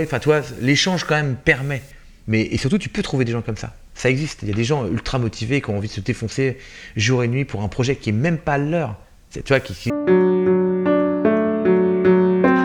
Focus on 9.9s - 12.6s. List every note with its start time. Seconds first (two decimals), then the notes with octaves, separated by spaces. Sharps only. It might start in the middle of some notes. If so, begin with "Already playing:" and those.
Already playing: D4
10.07 F#3
10.46 F#3
10.86 D4
11.25 A3
11.65 F#3
12.05 F#3
12.44 C4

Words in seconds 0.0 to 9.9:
Enfin, toi, l'échange quand même permet. Mais et surtout, tu peux trouver des gens comme ça. Ça existe. Il y a des gens ultra motivés qui ont envie de se défoncer jour et nuit pour un projet qui est même pas leur. Tu